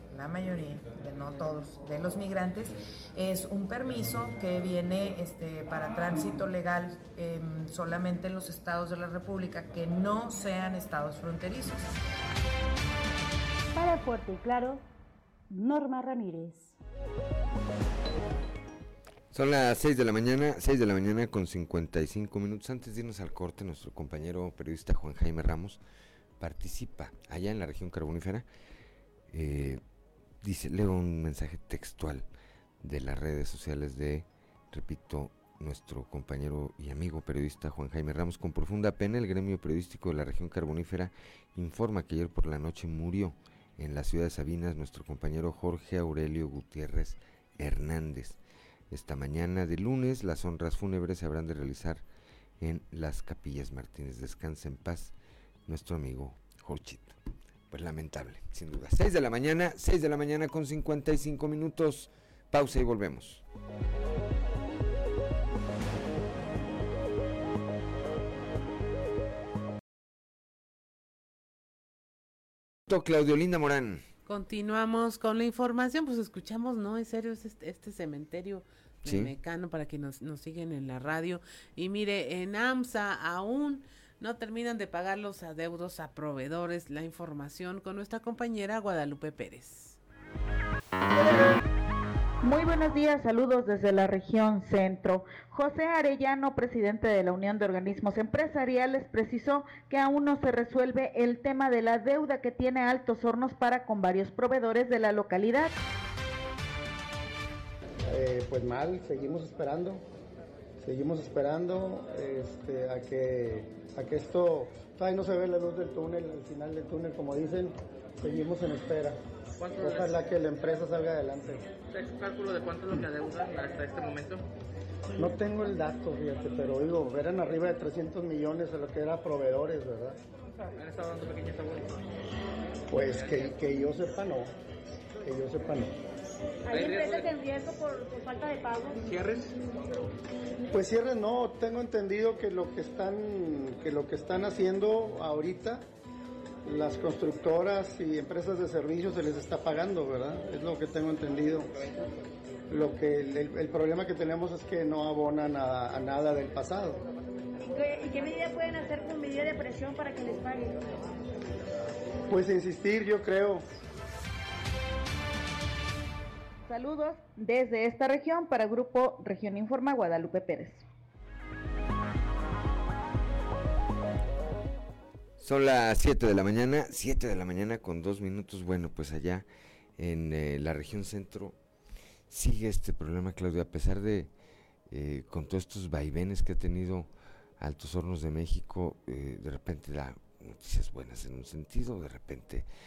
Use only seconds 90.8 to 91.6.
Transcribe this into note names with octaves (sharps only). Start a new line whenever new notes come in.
F#2
G2
G#2
D5
A2 D#5
A#2 D5
B2 C#5